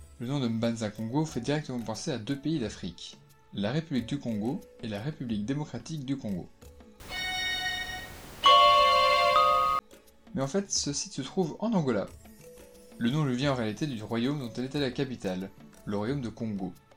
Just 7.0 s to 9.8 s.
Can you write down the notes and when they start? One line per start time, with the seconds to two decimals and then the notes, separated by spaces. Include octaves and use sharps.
7.11 F#5 A#6
8.44 C5 D5 F5 C#6 F#7
9.36 D#6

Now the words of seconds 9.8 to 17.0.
Mais en fait, ce site se trouve en Angola. Le nom lui vient en réalité du royaume dont elle était la capitale, le royaume de Congo,